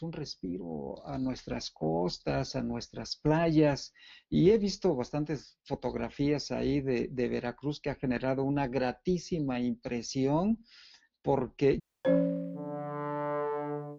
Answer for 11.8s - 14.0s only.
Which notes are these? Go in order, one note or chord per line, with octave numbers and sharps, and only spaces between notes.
F3 C#4 C5
D3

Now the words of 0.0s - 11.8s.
un respiro a nuestras costas, a nuestras playas, y he visto bastantes fotografías ahí de, de Veracruz que ha generado una gratísima impresión porque